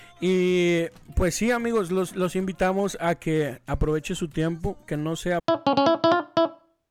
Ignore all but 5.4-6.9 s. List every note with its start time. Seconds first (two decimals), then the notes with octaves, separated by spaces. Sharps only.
5.48 E4
5.67 C#4
5.77 C#4
5.86 E4
6.04 E4
6.12 F4
6.37 E4